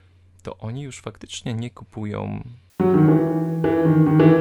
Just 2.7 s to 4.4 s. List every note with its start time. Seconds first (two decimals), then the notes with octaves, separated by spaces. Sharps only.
2.80 F#3
2.94 D#3
3.08 E3
3.64 E3
3.85 D#3
4.06 D#3
4.20 E3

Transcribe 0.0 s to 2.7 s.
to oni już faktycznie nie kupują